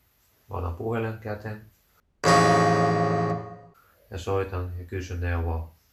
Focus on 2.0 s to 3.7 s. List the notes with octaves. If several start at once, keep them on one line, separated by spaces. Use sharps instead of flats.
A1 F2 C#3 D#4